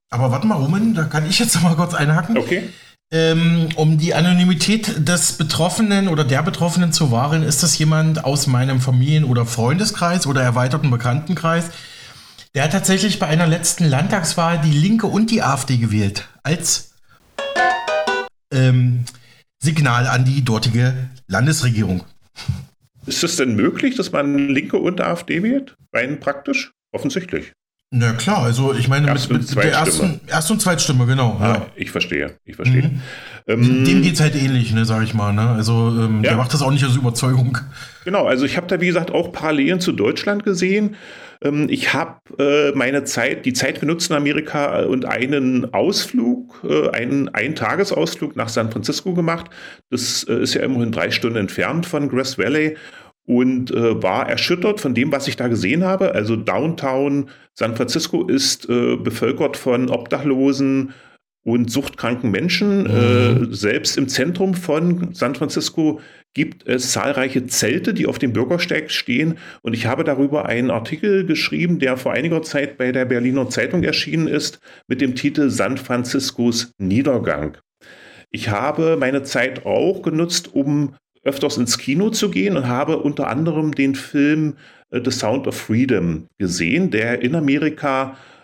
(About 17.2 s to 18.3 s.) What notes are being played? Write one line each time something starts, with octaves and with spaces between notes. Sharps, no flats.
C#5
F4 C5 F#5
A#5
B4 D#5 G5
G4 B4